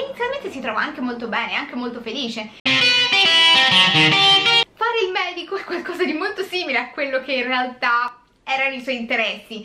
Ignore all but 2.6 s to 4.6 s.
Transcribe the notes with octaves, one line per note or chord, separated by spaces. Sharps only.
C3
B4
G4
E4
C4
F#3
D#3
G4
A#4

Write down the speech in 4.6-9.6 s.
Fare il medico è qualcosa di molto simile a quello che in realtà erano i suoi interessi.